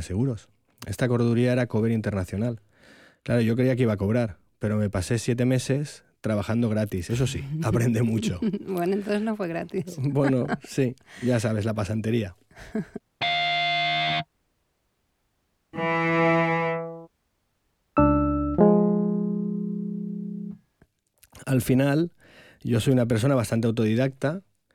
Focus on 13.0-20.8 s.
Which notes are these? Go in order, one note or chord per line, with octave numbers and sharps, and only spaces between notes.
D#3 F5
E3
C#2 D4 E6
F3 G#3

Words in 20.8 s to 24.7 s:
Al final, yo soy una persona bastante autodidacta